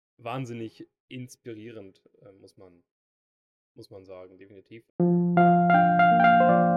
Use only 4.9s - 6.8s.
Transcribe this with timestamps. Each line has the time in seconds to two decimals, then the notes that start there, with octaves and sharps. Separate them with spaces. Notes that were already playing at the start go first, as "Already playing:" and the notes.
5.00 F3
5.37 F3 F5
5.70 F5
5.74 D4 G5
5.99 F5
6.12 A#3
6.20 G5
6.24 F5
6.40 C5
6.49 F3 D5